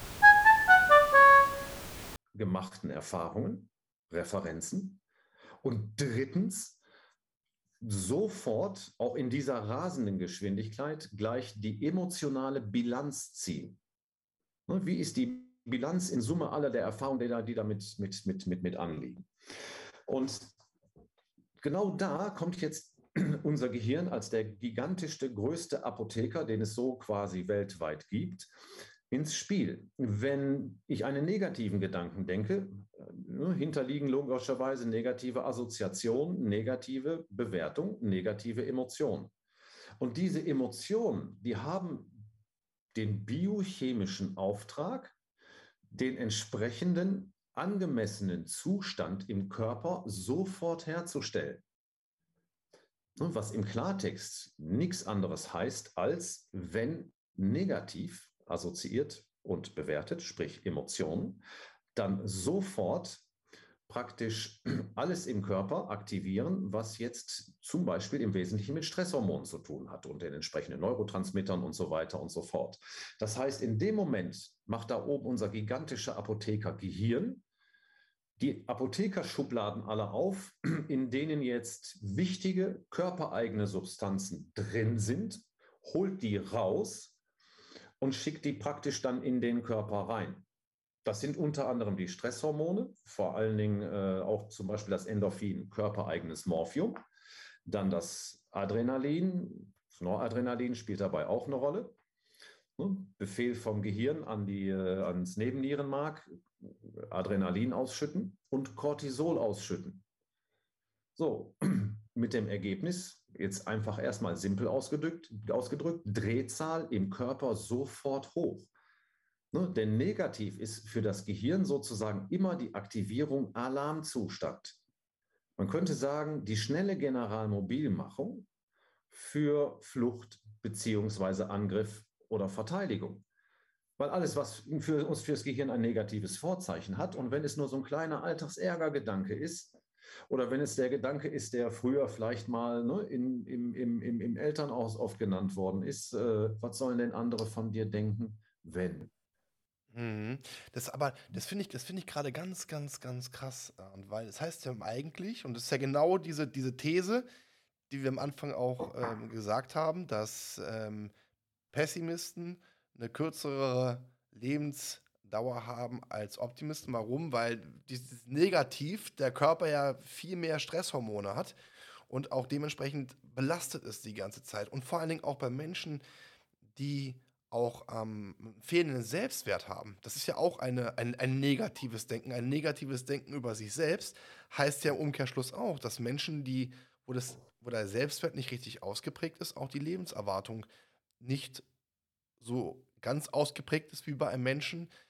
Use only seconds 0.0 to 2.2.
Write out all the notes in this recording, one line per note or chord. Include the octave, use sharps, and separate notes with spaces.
G#5
A5
F#5
D5
C#5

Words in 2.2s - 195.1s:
gemachten Erfahrungen, Referenzen. Und drittens sofort, auch in dieser rasenden Geschwindigkeit, gleich die emotionale Bilanz ziehen. Ne, wie ist die Bilanz in Summe aller der Erfahrungen, die da, mit, mit, mit, mit, mit anliegen? Und genau da kommt jetzt unser Gehirn als der gigantischste, größte Apotheker, den es so quasi weltweit gibt, ins Spiel. Wenn ich einen negativen Gedanken denke, äh, hinterliegen logischerweise negative Assoziationen, negative Bewertung, negative Emotionen. Und diese Emotionen, die haben den biochemischen Auftrag, den entsprechenden angemessenen Zustand im Körper sofort herzustellen. Was im Klartext nichts anderes heißt, als wenn negativ assoziiert und bewertet, sprich Emotionen, dann sofort praktisch alles im Körper aktivieren, was jetzt zum Beispiel im Wesentlichen mit Stresshormonen zu tun hat und den entsprechenden Neurotransmittern und so weiter und so fort. Das heißt, in dem Moment macht da oben unser gigantischer Apotheker Gehirn die Apothekerschubladen alle auf, in denen jetzt wichtige körpereigene Substanzen drin sind, holt die raus und schickt die praktisch dann in den Körper rein. Das sind unter anderem die Stresshormone, vor allen Dingen äh, auch zum Beispiel das Endorphin, körpereigenes Morphium. Dann das Adrenalin, Noradrenalin spielt dabei auch eine Rolle. Ne? Befehl vom Gehirn an die, äh, ans Nebennierenmark, Adrenalin ausschütten und Cortisol ausschütten. So, mit dem Ergebnis, jetzt einfach erstmal simpel ausgedrückt, ausgedrückt Drehzahl im Körper sofort hoch. Ne? Denn negativ ist für das Gehirn sozusagen immer die Aktivierung Alarmzustand. Man könnte sagen, die schnelle Generalmobilmachung für Flucht bzw. Angriff oder Verteidigung. Weil alles, was für uns fürs Gehirn ein negatives Vorzeichen hat, und wenn es nur so ein kleiner Alltagsärgergedanke ist, oder wenn es der Gedanke ist, der früher vielleicht mal ne, in, im, im, im, Elternhaus oft genannt worden ist, äh, was sollen denn andere von dir denken, wenn? Mhm. Das aber, das finde ich, das finde ich gerade ganz, ganz, ganz krass, äh, weil es heißt ja eigentlich, und das ist ja genau diese, diese These, die wir am Anfang auch ähm, gesagt haben, dass ähm, Pessimisten eine kürzere Lebensdauer haben als Optimisten. Warum? Weil dieses Negativ der Körper ja viel mehr Stresshormone hat und auch dementsprechend belastet ist die ganze Zeit. Und vor allen Dingen auch bei Menschen, die auch ähm, fehlenden Selbstwert haben. Das ist ja auch eine, ein, ein negatives Denken. Ein negatives Denken über sich selbst heißt ja im Umkehrschluss auch, dass Menschen, die, wo, das, wo der Selbstwert nicht richtig ausgeprägt ist, auch die Lebenserwartung nicht so ganz ausgeprägt ist wie bei einem Menschen,